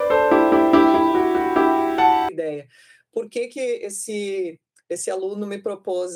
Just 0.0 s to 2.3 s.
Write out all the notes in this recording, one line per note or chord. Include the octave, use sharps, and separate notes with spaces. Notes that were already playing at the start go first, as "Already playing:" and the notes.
Already playing: B4 C5 D5
A4 C5
E4 G4
E4 G4
E4 G4
E4
F#4
F#4
E4 G4
F#5 A5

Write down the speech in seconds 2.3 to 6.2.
ideia. Por que, que esse, esse aluno me propôs